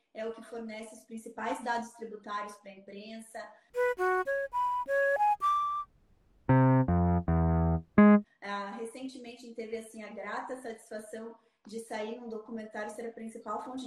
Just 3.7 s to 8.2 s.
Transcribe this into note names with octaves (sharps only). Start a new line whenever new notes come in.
B4
F#4
C#5
B5
C#5
G#5
D6
C3
F2
E2
G#3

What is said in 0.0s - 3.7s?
É o que fornece os principais dados tributários para a imprensa,